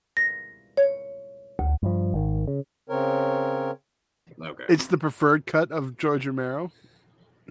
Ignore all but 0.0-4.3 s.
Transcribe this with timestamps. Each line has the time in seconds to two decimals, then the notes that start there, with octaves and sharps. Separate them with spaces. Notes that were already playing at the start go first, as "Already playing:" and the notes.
0.17 A#6
0.77 C#5
1.59 D2
1.83 G2 F3
2.14 G#1 D#3
2.47 C#3
2.89 C#3 C4 A#4 C#5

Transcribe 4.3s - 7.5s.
Okay. It's the preferred cut of George Romero.